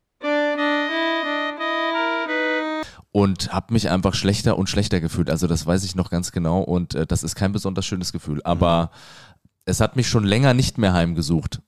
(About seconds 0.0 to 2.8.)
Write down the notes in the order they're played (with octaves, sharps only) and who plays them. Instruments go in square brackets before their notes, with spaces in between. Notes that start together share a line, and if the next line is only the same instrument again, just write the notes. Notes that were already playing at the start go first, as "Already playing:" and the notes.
[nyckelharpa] D4 [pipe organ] D5
[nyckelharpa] D4 [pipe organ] D#5
[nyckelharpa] E4
D4
[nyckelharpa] E4 [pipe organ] D#5
[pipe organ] A#4
[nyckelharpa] D#4 [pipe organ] B4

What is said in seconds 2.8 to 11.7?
und habe mich einfach schlechter und schlechter gefühlt. Also das weiß ich noch ganz genau und äh, das ist kein besonders schönes Gefühl. Aber es hat mich schon länger nicht mehr heimgesucht.